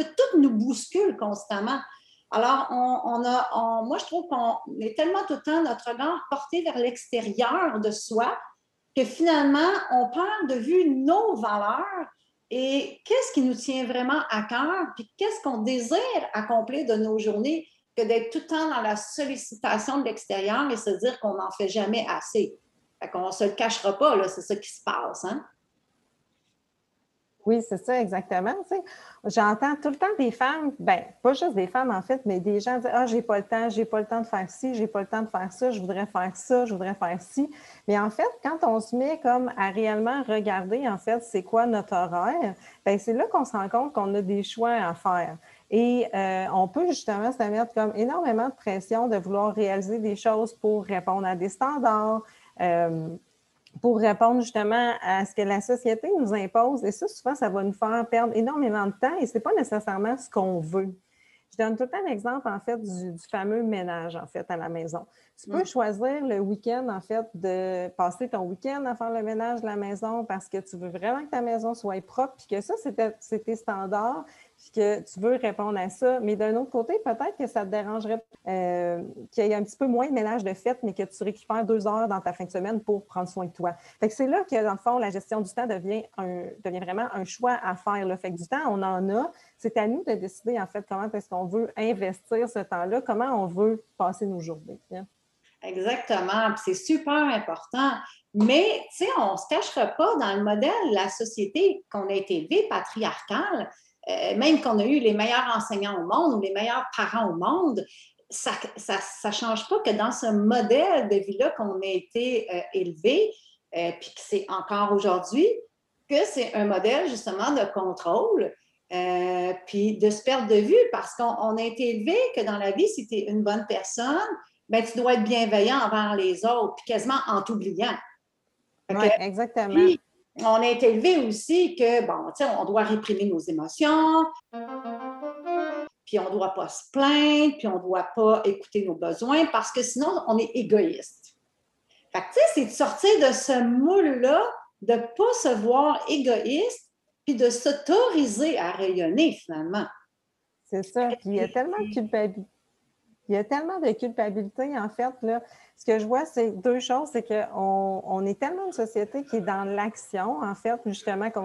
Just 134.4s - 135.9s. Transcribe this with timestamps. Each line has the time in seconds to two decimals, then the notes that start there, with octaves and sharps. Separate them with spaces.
134.53 A#3
134.68 C4
134.84 A#3
134.99 C4
135.22 D4
135.46 F4
135.57 D#4
135.69 D4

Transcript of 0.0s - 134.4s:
tout nous bouscule constamment. Alors, on, a, moi, je trouve qu'on est tellement tout le temps notre regard porté vers l'extérieur de soi que finalement, on perd de vue nos valeurs et qu'est-ce qui nous tient vraiment à cœur, puis qu'est-ce qu'on désire accomplir de nos journées que d'être tout le temps dans la sollicitation de l'extérieur et se dire qu'on n'en fait jamais assez. Fait qu'on ne se le cachera pas, là, c'est ça qui se passe. Hein? Oui, c'est ça, exactement. J'entends tout le temps des femmes, ben, pas juste des femmes en fait, mais des gens dire Ah, j'ai pas le temps, j'ai pas le temps de faire ci, j'ai pas le temps de faire ça, je voudrais faire ça, je voudrais faire ci. Mais en fait, quand on se met comme à réellement regarder, en fait, c'est quoi notre horaire, ben, c'est là qu'on se rend compte qu'on a des choix à faire. Et euh, on peut justement se mettre comme énormément de pression de vouloir réaliser des choses pour répondre à des standards. Euh, pour répondre justement à ce que la société nous impose. Et ça, souvent, ça va nous faire perdre énormément de temps et ce n'est pas nécessairement ce qu'on veut. Je donne tout un exemple, en fait, du, fameux ménage, en fait, à la maison. Tu peux mm. choisir le week-end, en fait, de passer ton week-end à faire le ménage de la maison parce que tu veux vraiment que ta maison soit propre, puis que ça, c'est tes standards, puis que tu veux répondre à ça. Mais d'un autre côté, peut-être que ça te dérangerait euh, qu'il y ait un petit peu moins de ménage de fête, mais que tu récupères deux heures dans ta fin de semaine pour prendre soin de toi. Fait que c'est là que, dans le fond, la gestion du temps devient, un, devient vraiment un choix à faire. Le Fait que du temps, on en a. C'est à nous de décider, en fait, comment est-ce qu'on veut investir ce temps-là, comment on veut passer nos journées. Hein. Exactement. C'est super important. Mais, tu sais, on ne se cachera pas dans le modèle de la société qu'on a été élevé, patriarcale. Euh, même qu'on a eu les meilleurs enseignants au monde ou les meilleurs parents au monde, ça ne change pas que dans ce modèle de vie-là qu'on a été euh, élevé, euh, puis que c'est encore aujourd'hui, que c'est un modèle justement de contrôle, euh, puis de se perdre de vue parce qu'on a été élevé que dans la vie, si tu es une bonne personne, ben, tu dois être bienveillant envers les autres, puis quasiment en t'oubliant. Oui, exactement. On été élevé aussi que, bon, tu sais, on doit réprimer nos émotions,